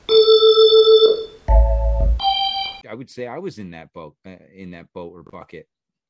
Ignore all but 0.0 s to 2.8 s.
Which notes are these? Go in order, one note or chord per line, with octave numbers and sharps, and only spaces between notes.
A4
A1
G5